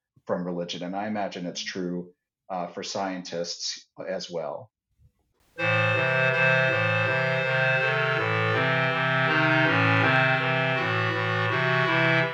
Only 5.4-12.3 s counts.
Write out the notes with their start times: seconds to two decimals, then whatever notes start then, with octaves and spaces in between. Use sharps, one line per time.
5.58 A2 E3 C5
5.95 C3 E3
6.32 C3 E3 C5
6.69 A2 E3
7.06 C3 E3
7.43 C3 D#3
7.80 C3 D#3 A4
8.17 A2 E3
8.54 C3 E3 C4
8.91 C3 E3
9.28 C3 D#3 D#4
9.65 A2 E3 C#4
10.02 C3 D#3 C4
10.39 C3 E3
10.76 A2 E3 F#4
11.12 A2 E3
11.49 C3 E3 F#4
11.86 C3 E3 E4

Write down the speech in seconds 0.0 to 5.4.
from religion, and I imagine it's true uh, for scientists as well.